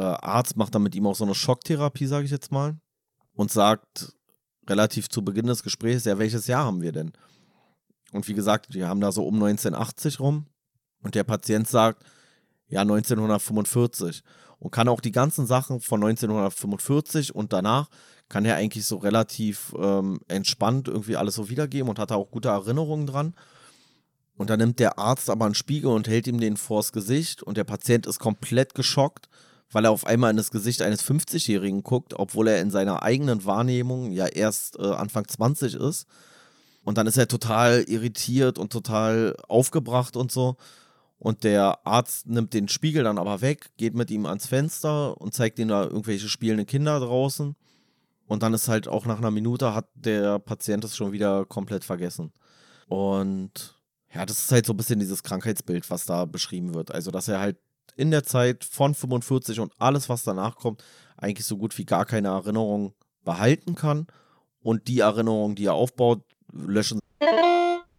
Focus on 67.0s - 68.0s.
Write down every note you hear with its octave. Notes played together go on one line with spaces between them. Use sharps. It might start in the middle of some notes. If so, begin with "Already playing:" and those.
D4
E4
A3
E4
F4